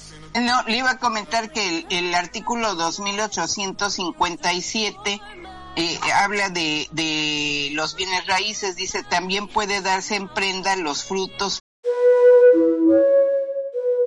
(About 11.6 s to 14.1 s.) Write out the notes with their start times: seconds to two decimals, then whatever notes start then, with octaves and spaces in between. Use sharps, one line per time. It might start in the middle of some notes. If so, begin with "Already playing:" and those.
11.85 B4
12.54 E4
12.88 C#5
13.74 B4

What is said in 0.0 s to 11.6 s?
No, le iba a comentar que el, artículo 2857 eh, habla de, de los bienes raíces, dice también puede darse en prenda los frutos